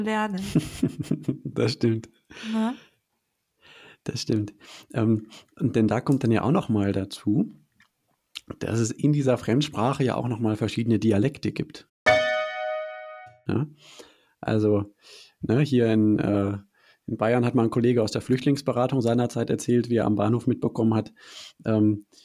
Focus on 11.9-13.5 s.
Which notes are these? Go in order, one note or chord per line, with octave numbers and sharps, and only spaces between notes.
D#5 F#5 A6 C#7